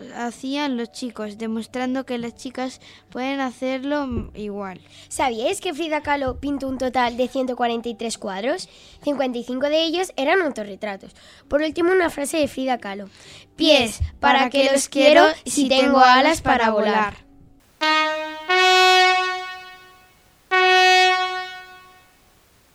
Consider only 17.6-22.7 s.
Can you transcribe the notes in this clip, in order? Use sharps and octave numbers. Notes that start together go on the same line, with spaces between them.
D#4
F#4
F#4